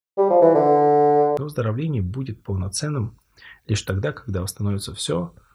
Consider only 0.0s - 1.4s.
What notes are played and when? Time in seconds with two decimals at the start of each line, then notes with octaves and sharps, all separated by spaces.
0.17 G3
0.30 F3
0.41 E3
0.54 D3